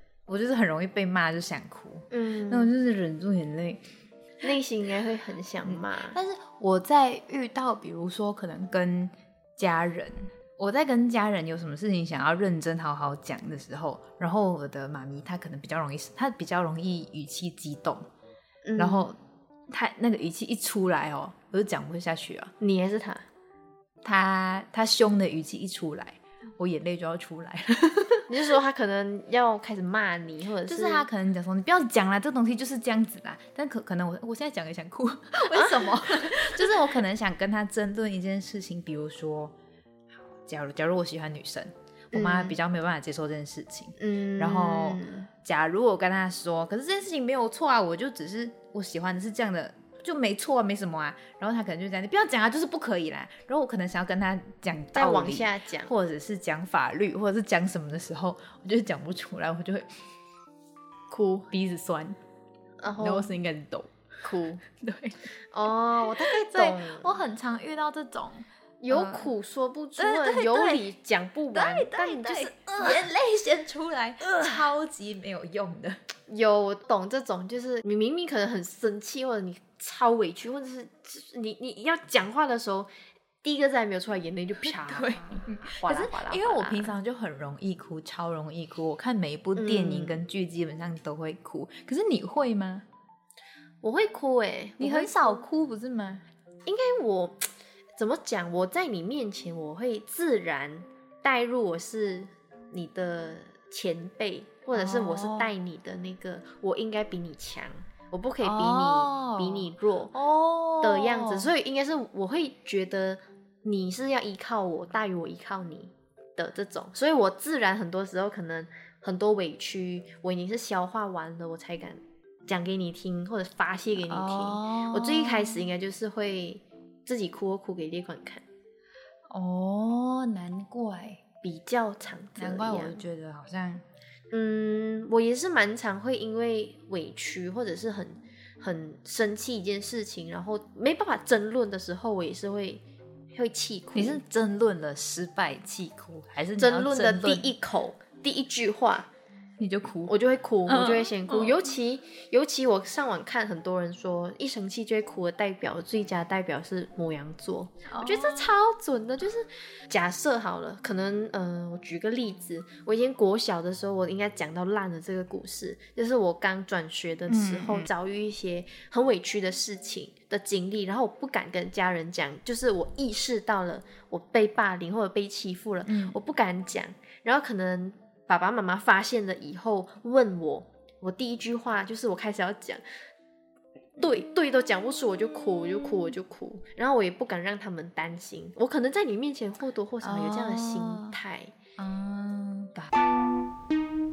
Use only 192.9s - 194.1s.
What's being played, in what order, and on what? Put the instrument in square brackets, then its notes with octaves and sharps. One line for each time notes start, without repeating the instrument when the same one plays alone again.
[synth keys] B3 F4 [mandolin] A5 D6
[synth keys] D#4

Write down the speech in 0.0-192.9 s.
我就是很容易被骂就想哭，嗯，那我就是忍住眼泪，内心应该会很想骂。但是我在遇到比如说可能跟家人，我在跟家人有什么事情想要认真好好讲的时候，然后我的妈咪她可能比较容易，她比较容易语气激动，然后她那个语气一出来哦，我就讲不下去啊。你还是他？他他凶的语气一出来，我眼泪就要出来了。你是说他可能要开始骂你，或者是他可能讲说你不要讲了，这东西就是这样子啦。但可可能我我现在讲也想哭，为什么？就是我可能想跟他争论一件事情，比如说，假如假如我喜欢女生，我妈比较没有办法接受这件事情。嗯，然后假如我跟他说，可是这件事情没有错啊，我就只是我喜欢的是这样的。就没错啊，没什么啊。然后他可能就讲，你不要讲啊，就是不可以啦。然后我可能想要跟他讲再往下讲，或者是讲法律，或者是讲什么的时候，我就讲不出来，我就会哭，鼻子酸，然后我声音开始抖，哭。对，哦，我大概懂。我很常遇到这种有苦说不出，有理讲不完，但就是眼泪先出来，超级没有用的。有我懂这种，就是你明明可能很生气，或者你。超委屈，或者是你你要讲话的时候，第一个字还没有出来，眼泪就啪。对，可是因为我平常就很容易哭，超容易哭。我看每一部电影跟剧，基本上都会哭。可是你会吗？我会哭诶，你很少哭不是吗？应该我怎么讲？我在你面前，我会自然带入我是你的前辈，或者是我是带你的那个，我应该比你强。我不可以比你比你弱的样子，所以应该是我会觉得你是要依靠我大于我依靠你的这种，所以我自然很多时候可能很多委屈我已经是消化完了，我才敢讲给你听或者发泄给你听。我最一开始应该就是会自己哭哭给列管看。哦，难怪比较常，难怪我觉得好像。嗯，我也是蛮常会因为委屈或者是很很生气一件事情，然后没办法争论的时候，我也是会会气哭。你是争论了失败气哭，还是争论的第一口第一句话你就哭，我就会哭，嗯我就会先哭。嗯尤其尤其我上网看很多人说，一生气就会哭的代表，最佳代表是母羊座。我觉得这超准的，就是假设好了，可能呃，我举个例子，我以前国小的时候，我应该讲到烂的这个故事，就是我刚转学的时候，嗯嗯。遭遇一些很委屈的事情的经历，然后我不敢跟家人讲，就是我意识到了我被霸凌或者被欺负了，嗯。我不敢讲，然后可能爸爸妈妈发现了以后问我，我第一句话就是我开始要讲。对对都讲不出，我就哭，我就哭，我就哭，然后我也不敢让他们担心。我可能在你面前或多或少有这样的心态嗯，吧，